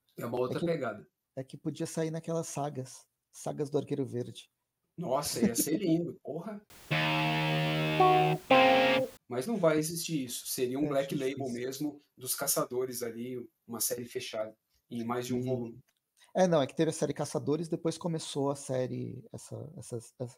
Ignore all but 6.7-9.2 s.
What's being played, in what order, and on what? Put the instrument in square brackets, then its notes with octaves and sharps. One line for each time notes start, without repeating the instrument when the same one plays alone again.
[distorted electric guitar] D#2
[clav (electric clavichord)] F#4
[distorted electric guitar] C#3 A#3 [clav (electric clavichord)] C4